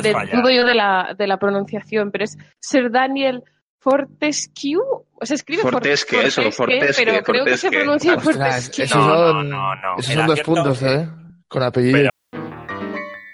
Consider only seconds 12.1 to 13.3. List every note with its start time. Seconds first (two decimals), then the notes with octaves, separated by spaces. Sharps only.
12.33 A2 D#3 E3 B3
12.51 D#2 A#2
12.69 G2 E4 B4 D6 A#6
12.81 G3 A3 D4 D#4 G4 A4
12.93 D5 C6 C#6 A6 B6 C#7
13.14 A6